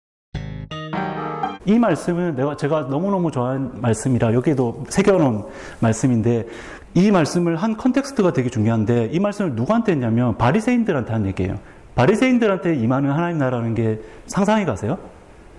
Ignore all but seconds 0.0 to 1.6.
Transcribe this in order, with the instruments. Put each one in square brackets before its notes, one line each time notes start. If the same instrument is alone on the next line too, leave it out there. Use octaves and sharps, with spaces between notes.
[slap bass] G#1 C3
[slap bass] D#3 [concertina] D#5 [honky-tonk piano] F7
[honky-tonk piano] B1 [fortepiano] F#3 G3 G5 [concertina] C#5
[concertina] A#3 G#4 A4
[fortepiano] G2 [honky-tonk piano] G5